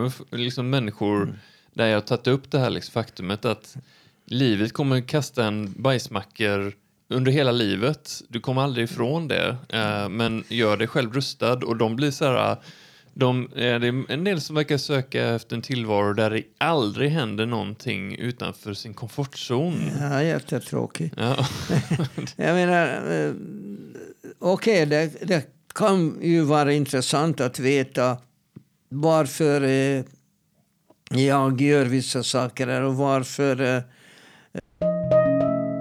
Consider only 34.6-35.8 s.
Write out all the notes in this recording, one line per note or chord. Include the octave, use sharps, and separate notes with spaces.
F3 D#5
C3
D#5
C#4
E5
A3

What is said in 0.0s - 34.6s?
med liksom, människor där jag har tagit upp det här liksom, faktumet att livet kommer kasta en bajsmackor under hela livet. Du kommer aldrig ifrån det. Eh, men gör dig själv rustad och de blir så här... De, eh, det är en del som verkar söka efter en tillvaro där det aldrig händer någonting utanför sin komfortzon. Ja, jättetråkigt. Ja. Jag menar, eh, okej, det, det kan ju vara intressant att veta varför eh, jag gör vissa saker och varför